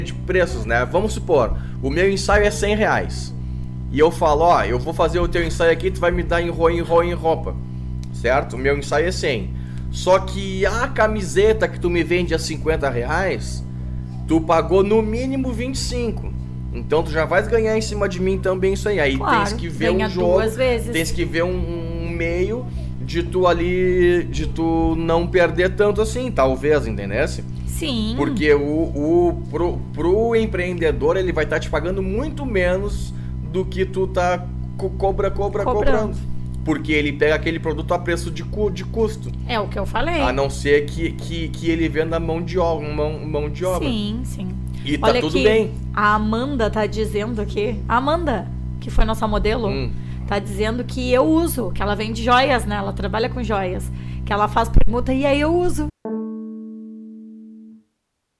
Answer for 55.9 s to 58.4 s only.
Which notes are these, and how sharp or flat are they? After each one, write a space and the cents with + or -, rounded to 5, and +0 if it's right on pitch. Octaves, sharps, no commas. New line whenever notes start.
A3 +5 D#4 -15